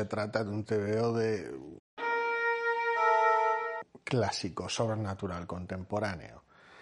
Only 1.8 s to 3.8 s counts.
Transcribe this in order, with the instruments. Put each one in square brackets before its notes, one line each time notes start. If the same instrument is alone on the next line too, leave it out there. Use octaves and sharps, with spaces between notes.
[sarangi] A#4
[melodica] A4 E5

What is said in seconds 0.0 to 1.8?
trata de un TVO de